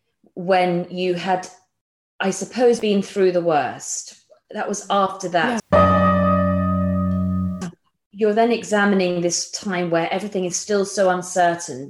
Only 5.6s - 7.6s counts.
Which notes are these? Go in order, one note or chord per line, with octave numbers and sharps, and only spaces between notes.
F#2 D5 D#5 D6 D#6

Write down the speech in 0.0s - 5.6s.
when you had, I suppose, been through the worst that was after that.